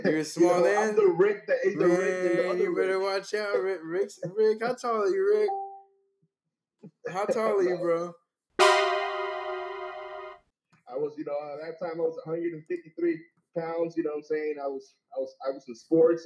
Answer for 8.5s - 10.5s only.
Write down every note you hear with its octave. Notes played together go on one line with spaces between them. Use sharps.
F#4 G4 D#5 F5 B5 C6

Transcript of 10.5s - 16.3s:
I was, you know, at that time I was 153 pounds. You know what I'm saying? I was, I was, I was in sports.